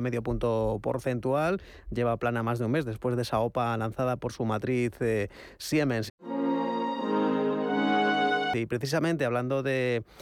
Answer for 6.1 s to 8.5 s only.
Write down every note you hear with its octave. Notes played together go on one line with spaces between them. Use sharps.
F3 A#3 C#4 A#5
D#3 G#3 C4
D#3 G#3 C#4 F#5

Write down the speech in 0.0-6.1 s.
medio punto porcentual, lleva plana más de un mes después de esa OPA lanzada por su matriz eh, Siemens.